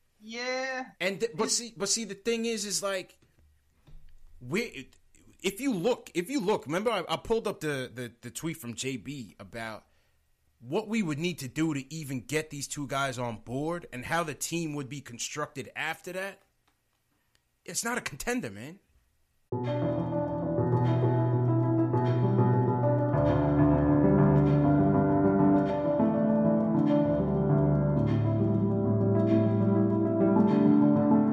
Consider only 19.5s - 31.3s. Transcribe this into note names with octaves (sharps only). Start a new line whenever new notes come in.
B2
D4
E2
E2
D4
D4
E2
B2
B2
E4
B2
E4
B2
E4
E4
E4
B2
B2
G3
B2
B2
B2
D4
D4
D2
D2
D3
D2
D3
D2
G3
D2
D3
D3
G2
G3
G2
D3
G3
D3
D4
D4
E3
A3
D4
D4
E3
E3
D3
D4
D2
G3
G3
D2
G3
D4
A2
A2
E4
G3
G3
G3
A2
G3
E4
A2
G3
G3
E4
E4
E4
G3
A3
D3
D3
D3
D3
A3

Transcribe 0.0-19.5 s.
yeah. And th- but see, but see, the thing is, is like we. If you look, if you look, remember I, I pulled up the, the the tweet from JB about what we would need to do to even get these two guys on board and how the team would be constructed after that. It's not a contender, man.